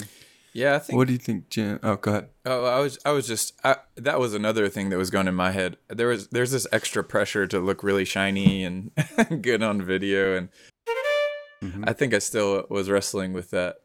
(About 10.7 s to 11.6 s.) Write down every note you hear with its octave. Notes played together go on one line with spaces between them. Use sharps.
A#4
C5
D5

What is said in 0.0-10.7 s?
Yeah, I think What do you think, Jen? Oh, go ahead. Oh, I was I was just I, that was another thing that was going in my head. There was there's this extra pressure to look really shiny and good on video, and